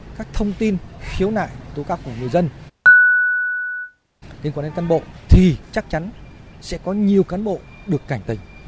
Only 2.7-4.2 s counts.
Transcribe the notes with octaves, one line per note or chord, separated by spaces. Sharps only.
F#6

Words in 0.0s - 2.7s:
các thông tin khiếu nại tố cáo của người dân